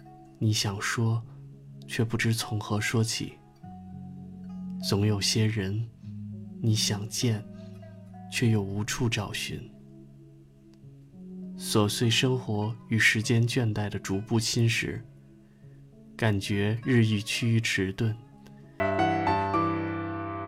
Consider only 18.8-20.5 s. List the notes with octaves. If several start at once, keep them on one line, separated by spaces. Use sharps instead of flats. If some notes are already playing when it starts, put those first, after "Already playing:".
Already playing: G2 E5
E3 F#5
G2 A5
E3 D6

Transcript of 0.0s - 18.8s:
你想说，却不知从何说起；总有些人你想见。却又无处找寻，琐碎生活与时间倦怠的逐步侵蚀，感觉日益趋于迟钝，